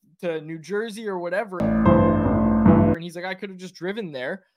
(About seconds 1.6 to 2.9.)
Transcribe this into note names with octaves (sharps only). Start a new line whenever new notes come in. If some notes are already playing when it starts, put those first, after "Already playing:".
Already playing: A1 D5
G2 E3 C5
A1
G2 E3